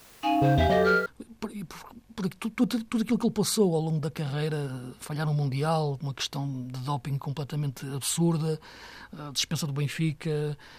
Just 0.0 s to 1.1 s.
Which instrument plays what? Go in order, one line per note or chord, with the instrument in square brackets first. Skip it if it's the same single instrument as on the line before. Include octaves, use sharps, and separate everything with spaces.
[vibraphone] C#4 D#4 F5 [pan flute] G#5
[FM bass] C#3 [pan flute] C5
[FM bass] E2 [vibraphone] G4 F5 G#5 [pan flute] E5
[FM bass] F#3 [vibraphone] G4 A4 D6 [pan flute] D#5
[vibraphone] B4 [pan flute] F6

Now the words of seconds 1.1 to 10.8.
por, por, por tudo, tudo, tudo, aquilo que ele passou ao longo da carreira, falhar no Mundial, uma questão de doping completamente absurda, a dispensa do Benfica,